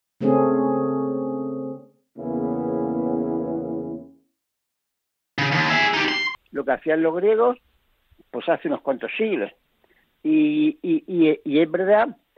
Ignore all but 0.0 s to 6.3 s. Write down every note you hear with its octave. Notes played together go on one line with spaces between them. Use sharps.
C#3 A3 C4 C#4 G#4
E2 C#3 A#3 B3 C#4 E4
C#3
D#2
G#4 E5
D#4 G4
C6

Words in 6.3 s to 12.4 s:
lo que hacían los griegos pues hace unos cuantos siglos. Y, y, y- y es verdad